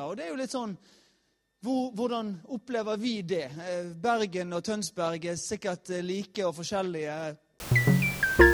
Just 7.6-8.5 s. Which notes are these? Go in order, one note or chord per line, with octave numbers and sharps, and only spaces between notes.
B2 B6
C#3 F#3
D7
G6
C2 F4 A#4 A#5 G#6 A6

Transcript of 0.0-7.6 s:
og det er jo litt sånn hvordan opplever vi det? Eh, Bergen og Tønsberg er sikkert eh, like og forskjellige